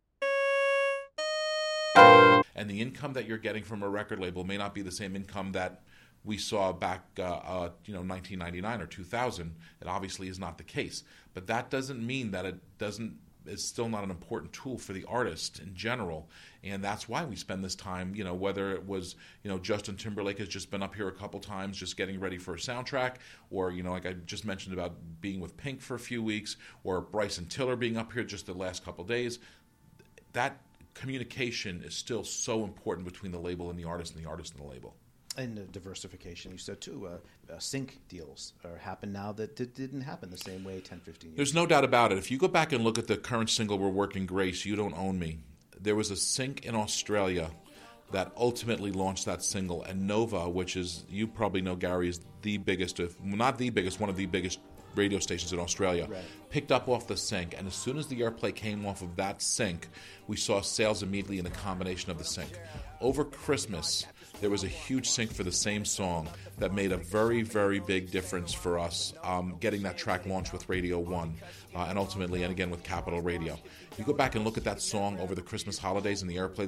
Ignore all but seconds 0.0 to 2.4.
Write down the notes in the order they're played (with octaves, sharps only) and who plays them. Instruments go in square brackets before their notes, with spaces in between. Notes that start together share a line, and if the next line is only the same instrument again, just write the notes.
[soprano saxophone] C#5
D#5
[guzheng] G2 A#2 [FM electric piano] B4 F5 G5 [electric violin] C5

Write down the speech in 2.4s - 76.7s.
And the income that you're getting from a record label may not be the same income that we saw back, uh, uh, you know, 1999 or 2000. It obviously is not the case. But that doesn't mean that it doesn't is still not an important tool for the artist in general, and that's why we spend this time. You know, whether it was you know Justin Timberlake has just been up here a couple times, just getting ready for a soundtrack, or you know, like I just mentioned about being with Pink for a few weeks, or Bryson Tiller being up here just the last couple days. That communication is still so important between the label and the artist, and the artist and the label. And diversification, you said too. Uh, uh, sync deals are happen now that did, didn't happen the same way 10, 15 years There's no doubt about it. If you go back and look at the current single we're working, Grace, You Don't Own Me, there was a sync in Australia that ultimately launched that single. And Nova, which is, you probably know, Gary, is the biggest, if not the biggest, one of the biggest radio stations in Australia, Right. picked up off the sync. And as soon as the airplay came off of that sync, we saw sales immediately in the combination of the sync. Over Christmas, there was a huge sync for the same song that made a very, very big difference for us um, getting that track launched with Radio 1 uh, and ultimately, and again, with Capital Radio. You go back and look at that song over the Christmas holidays and the airplay